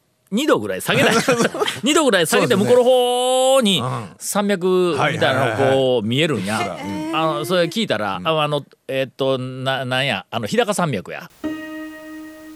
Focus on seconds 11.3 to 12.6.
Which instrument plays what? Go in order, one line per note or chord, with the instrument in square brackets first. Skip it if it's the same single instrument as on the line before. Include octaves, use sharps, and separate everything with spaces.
[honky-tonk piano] D#4